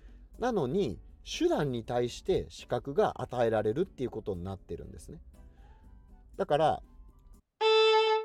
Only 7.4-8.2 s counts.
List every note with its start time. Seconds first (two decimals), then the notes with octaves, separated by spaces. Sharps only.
7.62 A4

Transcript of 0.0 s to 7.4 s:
なのに手段に対して資格が与えられるっていうことになってるんですね。だから、